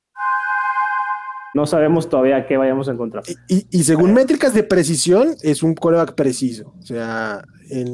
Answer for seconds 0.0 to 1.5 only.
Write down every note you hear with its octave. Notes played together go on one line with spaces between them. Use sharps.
G#5 C6 F#6 G6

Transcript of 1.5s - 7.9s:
No sabemos todavía qué vayamos a encontrar. Y, según métricas de precisión, es un coreback preciso. O sea,